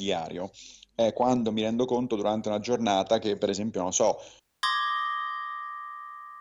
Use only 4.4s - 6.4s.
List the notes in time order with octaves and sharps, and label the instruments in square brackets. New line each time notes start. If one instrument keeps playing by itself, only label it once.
[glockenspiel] C6 D6 D#6 G#6 A#6 G7